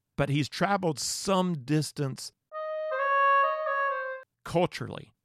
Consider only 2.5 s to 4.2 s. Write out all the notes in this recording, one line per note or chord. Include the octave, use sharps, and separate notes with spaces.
D#5
C5
C#5
D#5
C#5
C5